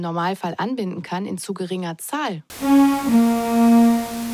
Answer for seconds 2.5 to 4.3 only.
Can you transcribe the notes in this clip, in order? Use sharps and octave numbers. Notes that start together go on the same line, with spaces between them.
C#4
A#3